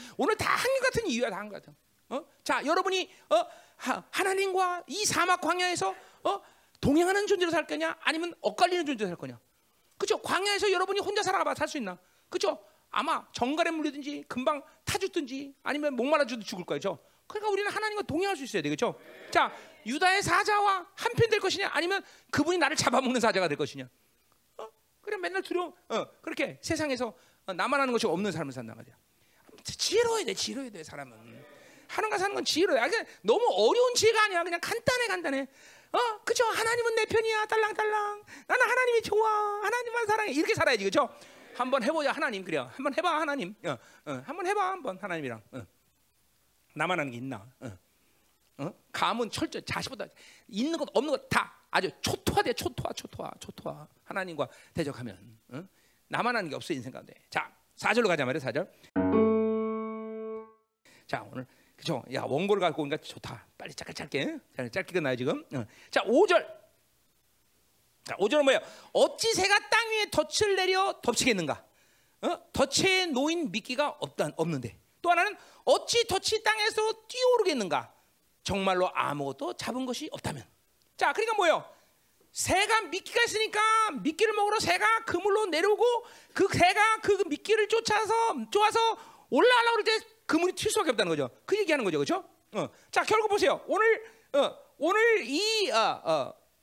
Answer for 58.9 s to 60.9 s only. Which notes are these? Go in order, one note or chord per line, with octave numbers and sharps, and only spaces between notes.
F#2
A3